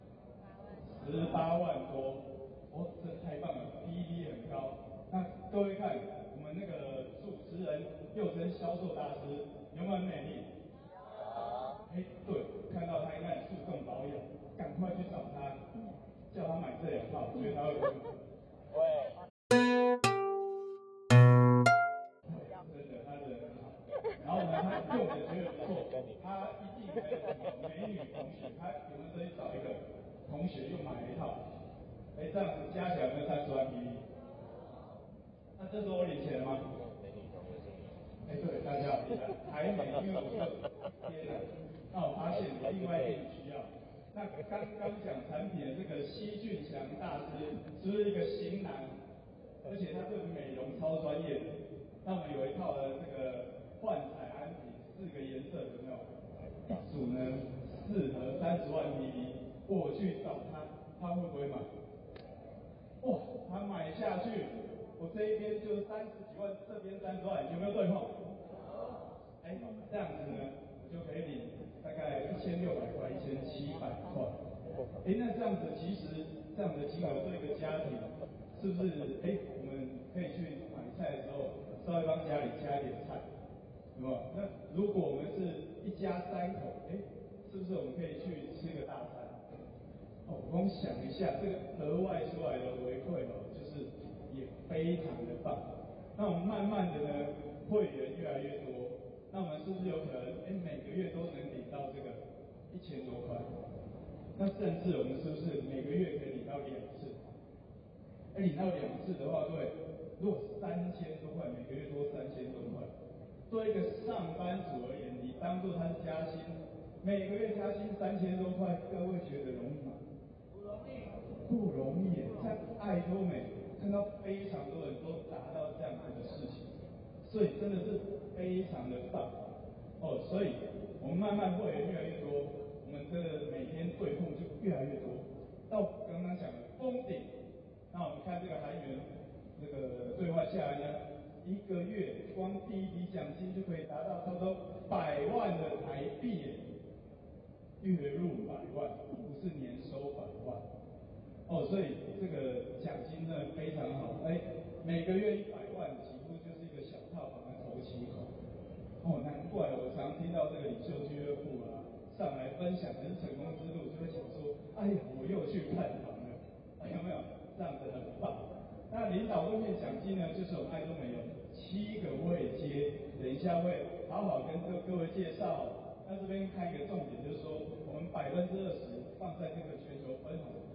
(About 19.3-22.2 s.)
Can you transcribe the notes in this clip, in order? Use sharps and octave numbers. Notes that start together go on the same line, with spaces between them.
B3
G4
B2
F5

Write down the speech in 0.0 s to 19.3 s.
十八万多，哦，这太棒了，PV 很高。那各位看，我们那个主持人又称销售大师，有没有很美丽？哎，对，看到他应该注重保养，赶快去找他，叫他买这两套，所以他会。对，